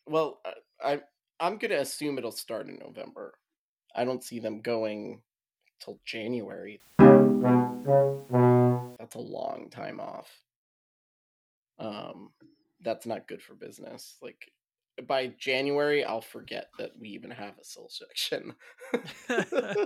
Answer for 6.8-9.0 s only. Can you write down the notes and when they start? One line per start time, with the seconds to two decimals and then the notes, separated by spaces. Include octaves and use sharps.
6.99 C#3 G#3 B3 D#4 G4
7.43 B2
7.87 C#3
8.30 B2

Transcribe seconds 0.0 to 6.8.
Well, I, I I'm gonna assume it'll start in November. I don't see them going till January.